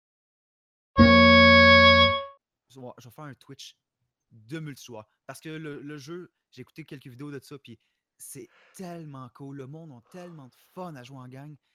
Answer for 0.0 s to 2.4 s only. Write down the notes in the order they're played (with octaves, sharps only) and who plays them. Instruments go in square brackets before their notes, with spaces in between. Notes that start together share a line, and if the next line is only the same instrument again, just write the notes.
[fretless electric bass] F2 A#3 [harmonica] C#5